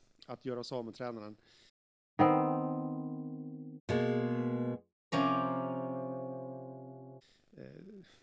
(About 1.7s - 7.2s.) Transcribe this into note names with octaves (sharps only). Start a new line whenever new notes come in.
D#3 B3 C4
B2 G#3 A#3
C3 F3 C#4 A#4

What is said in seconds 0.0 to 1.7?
att göra sig av med tränaren.